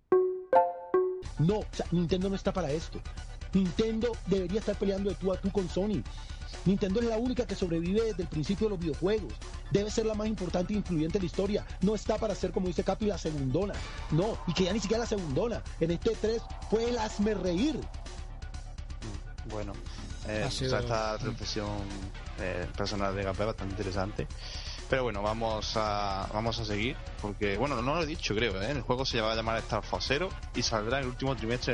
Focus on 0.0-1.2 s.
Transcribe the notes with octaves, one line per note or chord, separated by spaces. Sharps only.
F#4
C5 F5 A5
F#4